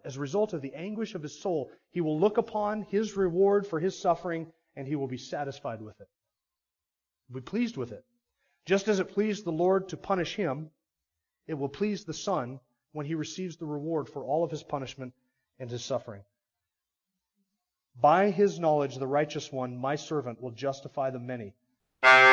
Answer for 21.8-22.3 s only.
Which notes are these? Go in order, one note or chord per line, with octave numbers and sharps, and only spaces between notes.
C3